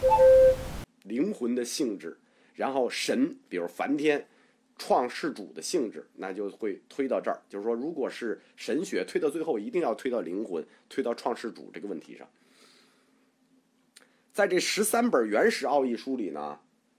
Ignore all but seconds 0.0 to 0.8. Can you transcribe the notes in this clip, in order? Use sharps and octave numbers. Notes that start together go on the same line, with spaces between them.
C5
A5
C5